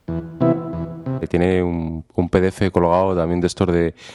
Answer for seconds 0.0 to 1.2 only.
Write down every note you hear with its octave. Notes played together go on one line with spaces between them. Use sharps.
E2
C3 E3 B3 E4
E2
C3